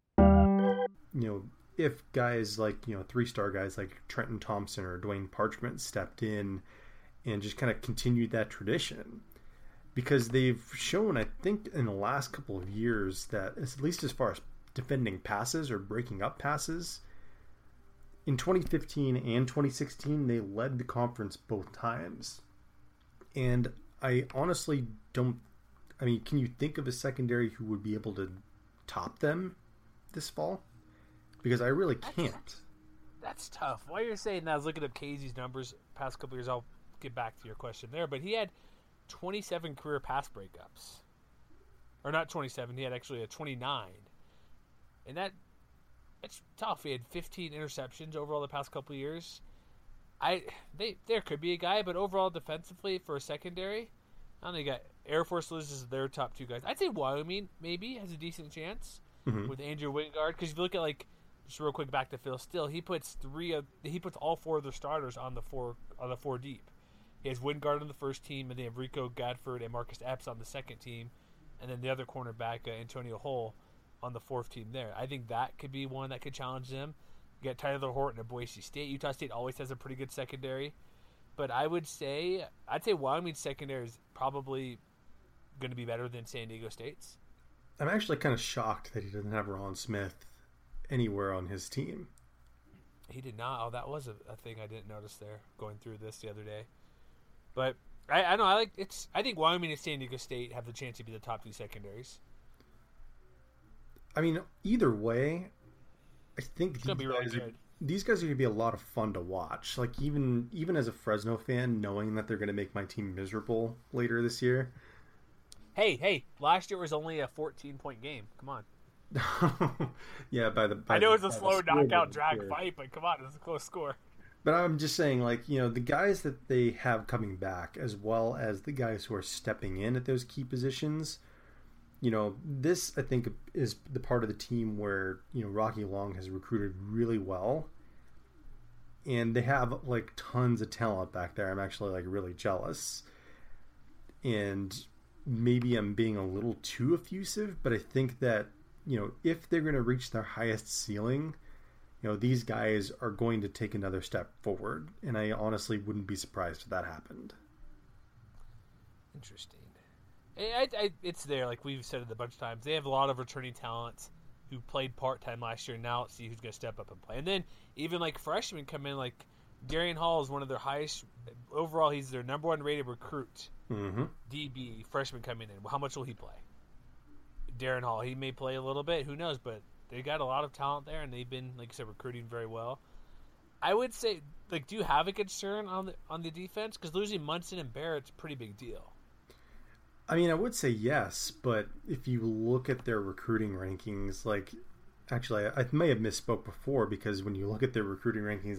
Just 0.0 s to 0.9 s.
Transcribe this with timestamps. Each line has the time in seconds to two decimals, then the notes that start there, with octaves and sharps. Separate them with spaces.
0.18 D#2 G3 F5
0.59 B4 G5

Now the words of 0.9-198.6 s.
you know, if guys like, you know, three star guys like Trenton Thompson or Dwayne Parchment stepped in and just kind of continued that tradition. Because they've shown, I think, in the last couple of years that, at least as far as defending passes or breaking up passes, in 2015 and 2016, they led the conference both times. And I honestly don't. I mean, can you think of a secondary who would be able to top them this fall? Because I really can't. That's tough. While you're saying that, I was looking up Kazee's numbers past couple years. I'll get back to your question there, but he had 27 career pass breakups, or not 27. He had actually a 29, and that it's tough. He had 15 interceptions overall the past couple years. I they there could be a guy, but overall defensively for a secondary, I don't know. You got Air Force loses their top two guys. I'd say Wyoming maybe has a decent chance with Andrew Wingard because if you look at like just real quick back to Phil Steele, he puts three of he puts all four of their starters on the four on the four deep. He has Wingard on the first team, and they have Rico Gafford and Marcus Epps on the second team, and then the other cornerback uh, Antonio Hull on the fourth team. There, I think that could be one that could challenge them. You got Tyler Horton at Boise State. Utah State always has a pretty good secondary, but I would say I'd say Wyoming's secondary is probably going to be better than San Diego State's. I'm actually kind of shocked that he doesn't have Ron Smith anywhere on his team. He did not. Oh, that was a, a thing I didn't notice there going through this the other day. But I, I know I like it's. I think Wyoming and San Diego State have the chance to be the top two secondaries. I mean, either way, I think these gonna be really guys, are, good. these guys are going to be a lot of fun to watch. Like even even as a Fresno fan, knowing that they're going to make my team miserable later this year. Hey, hey! Last year was only a 14 point game. Come on. yeah, by the by I know the- it's a slow knockout drag fight, but come on, it's a close score. But I'm just saying, like, you know, the guys that they have coming back, as well as the guys who are stepping in at those key positions, you know, this, I think, is the part of the team where, you know, Rocky Long has recruited really well. And they have, like, tons of talent back there. I'm actually, like, really jealous. And maybe I'm being a little too effusive, but I think that, you know, if they're going to reach their highest ceiling, you know these guys are going to take another step forward and i honestly wouldn't be surprised if that happened Interesting. I, I, it's there, like we've said it a bunch of times. They have a lot of returning talent who played part time last year. Now let's see who's going to step up and play. And then even like freshmen come in, like Darian Hall is one of their highest overall. He's their number one rated recruit. mm-hmm. DB freshman coming in. How much will he play? Darren Hall. He may play a little bit. Who knows? But they got a lot of talent there, and they've been, like I said, recruiting very well. I would say, like, do you have a concern on the on the defense? Because losing Munson and Barrett's a pretty big deal. I mean, I would say yes, but if you look at their recruiting rankings, like, actually, I, I may have misspoke before because when you look at their recruiting rankings